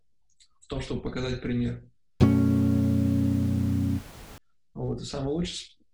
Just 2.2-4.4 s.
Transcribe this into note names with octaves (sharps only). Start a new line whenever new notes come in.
F#2 B2 A3 C#4